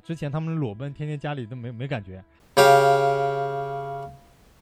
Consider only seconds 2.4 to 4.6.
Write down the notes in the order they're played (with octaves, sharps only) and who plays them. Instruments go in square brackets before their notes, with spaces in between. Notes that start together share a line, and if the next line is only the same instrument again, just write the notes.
[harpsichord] C#3 G4 F5